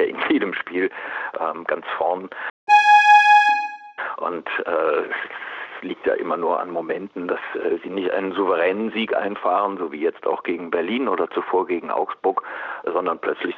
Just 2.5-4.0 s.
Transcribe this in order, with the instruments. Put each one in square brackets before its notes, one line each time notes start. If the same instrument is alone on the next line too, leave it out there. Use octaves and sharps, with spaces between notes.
[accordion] G#5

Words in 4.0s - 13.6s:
und äh, liegt ja immer nur an Momenten, dass äh, sie nicht einen souveränen Sieg einfahren, so wie jetzt auch gegen Berlin oder zuvor gegen Augsburg, sondern plötzlich